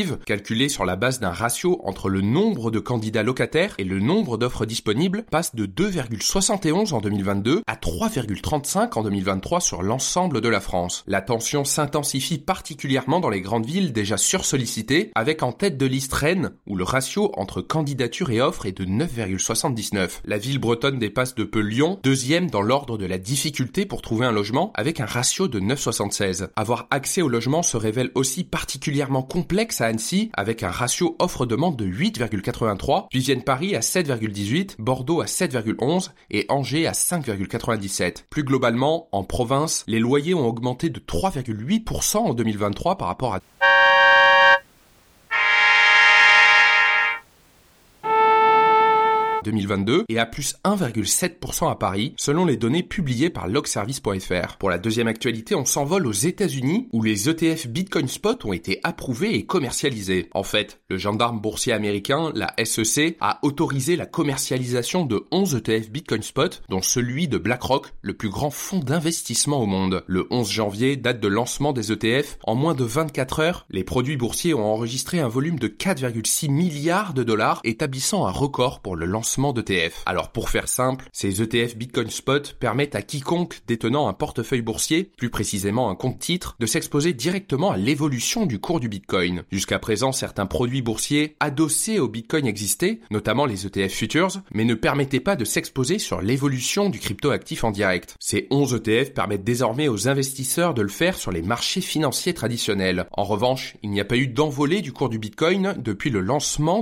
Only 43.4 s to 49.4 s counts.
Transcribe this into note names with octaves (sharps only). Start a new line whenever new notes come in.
C#5 G5 A#5 G6
G3 G#3 D#4 A#4 G#5 C6
A4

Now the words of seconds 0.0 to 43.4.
calculée sur la base d'un ratio entre le nombre de candidats locataires et le nombre d'offres disponibles, passe de 2,71 en 2022 à 3,35 en 2023 sur l'ensemble de la France. La tension s'intensifie particulièrement dans les grandes villes déjà sursollicitées, avec en tête de liste Rennes, où le ratio entre candidature et offre est de 9,79. La ville bretonne dépasse de peu Lyon, deuxième dans l'ordre de la difficulté pour trouver un logement, avec un ratio de 9,76. Avoir accès au logement se révèle aussi particulièrement complexe à Annecy avec un ratio offre-demande de 8,83, puis viennent Paris à 7,18, Bordeaux à 7,11 et Angers à 5,97. Plus globalement, en province, les loyers ont augmenté de 3,8% en 2023 par rapport à